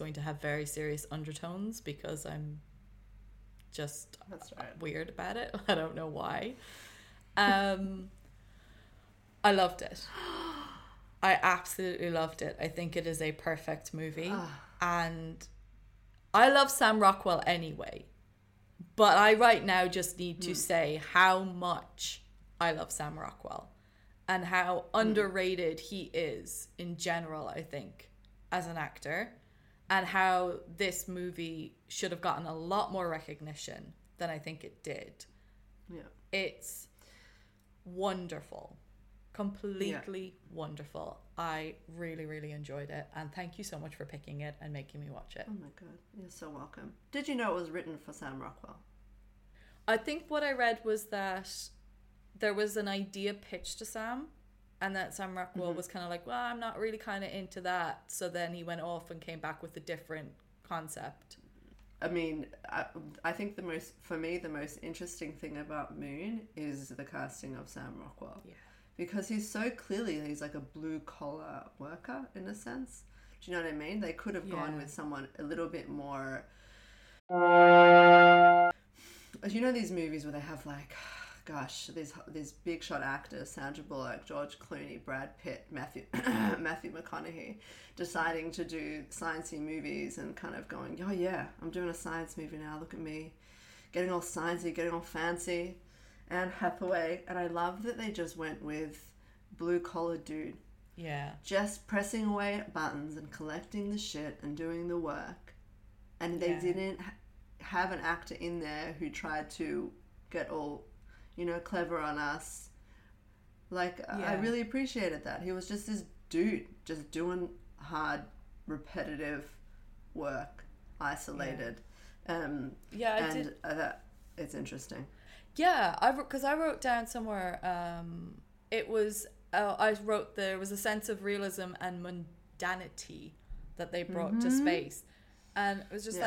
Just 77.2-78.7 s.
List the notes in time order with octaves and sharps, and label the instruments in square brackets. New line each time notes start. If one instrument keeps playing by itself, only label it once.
[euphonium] F3 [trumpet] F5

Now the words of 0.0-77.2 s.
going to have very serious undertones because I'm just right. weird about it. I don't know why. Um, I loved it. I absolutely loved it. I think it is a perfect movie. Ah. And I love Sam Rockwell anyway. But I right now just need to hmm. say how much I love Sam Rockwell and how hmm. underrated he is in general, I think, as an actor. And how this movie should have gotten a lot more recognition than I think it did. Yeah. It's wonderful. Completely wonderful. I really, really enjoyed it. And thank you so much for picking it and making me watch it. Oh my god, you're so welcome. Did you know it was written for Sam Rockwell? I think what I read was that there was an idea pitched to Sam, and that Sam Rockwell mm-hmm. was kind of like, "Well, I'm not really kind of into that." So then he went off and came back with a different concept. I mean, I, I think the most, for me, the most interesting thing about Moon is the casting of Sam Rockwell. Yeah. Because he's so clearly, he's like a blue collar worker in a sense. Do you know what I mean? They could have gone with someone a little bit more.